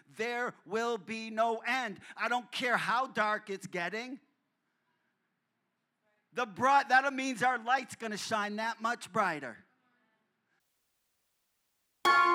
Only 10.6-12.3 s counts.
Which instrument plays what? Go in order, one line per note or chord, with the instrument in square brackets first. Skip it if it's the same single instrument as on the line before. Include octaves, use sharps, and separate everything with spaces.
[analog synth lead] F4 [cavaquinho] C#6